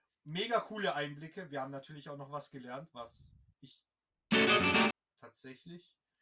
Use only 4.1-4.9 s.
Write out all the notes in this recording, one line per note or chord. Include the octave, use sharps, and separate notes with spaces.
A3 A#3 C#4 D#4 F#4 A4
F#4 G#4 D5 D#5
F#2 D4
A3 A#3 D4 F#4 G4 A#4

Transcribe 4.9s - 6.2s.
tatsächlich.